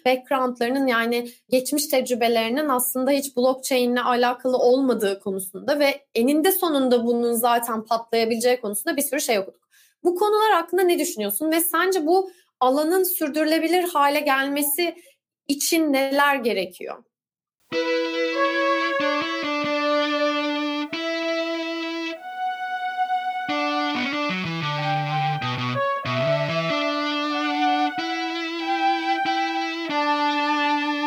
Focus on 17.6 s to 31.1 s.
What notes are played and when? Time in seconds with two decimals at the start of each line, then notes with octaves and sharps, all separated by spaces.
17.73 E4 B4
18.36 C#5
19.01 D4
19.22 E4
19.44 D4
19.65 D4 D5
20.93 E4 E5
22.20 F#5
23.49 D4
23.95 B3
24.04 C#4
24.13 D4
24.29 F#3
24.45 E3
24.62 D3
24.77 G5
25.10 G5
25.42 B2
25.58 B2
25.74 C#5
26.06 B2 E5
26.22 C#3
26.27 D3
26.49 E3
26.70 D4
27.34 F#5
27.99 E4
28.63 G5
29.26 E4
29.90 D4 A5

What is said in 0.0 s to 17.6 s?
backgroundlarının yani geçmiş tecrübelerinin aslında hiç blockchain ile alakalı olmadığı konusunda ve eninde sonunda bunun zaten patlayabileceği konusunda bir sürü şey okuduk. Bu konular hakkında ne düşünüyorsun ve sence bu alanın sürdürülebilir hale gelmesi için neler gerekiyor?